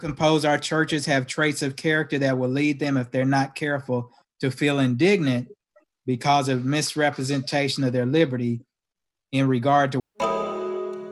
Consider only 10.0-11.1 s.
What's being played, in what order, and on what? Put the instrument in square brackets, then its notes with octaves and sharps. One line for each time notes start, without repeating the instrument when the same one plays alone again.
[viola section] G#3 F#4 [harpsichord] C#4 E4 G4 [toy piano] A4 B5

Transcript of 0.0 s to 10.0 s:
compose our churches have traits of character that will lead them if they're not careful to feel indignant because of misrepresentation of their liberty in regard to